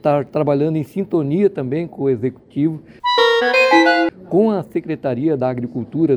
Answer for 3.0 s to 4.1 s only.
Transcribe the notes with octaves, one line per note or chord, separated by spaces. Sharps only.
B5
A#4 B4 C#6
B3 G#6
C5 D#7
E4 G#5 B6
F5 F#6